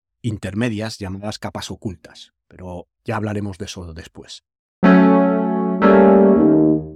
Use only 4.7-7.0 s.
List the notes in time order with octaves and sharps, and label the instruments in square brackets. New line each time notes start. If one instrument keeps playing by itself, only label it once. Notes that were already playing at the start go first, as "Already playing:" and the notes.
[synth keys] F#3 A3 C#4
[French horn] G3 [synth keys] A3 A#3 C#4
[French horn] D#2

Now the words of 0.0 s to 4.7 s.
intermedias llamadas capas ocultas, pero ya hablaremos de eso después.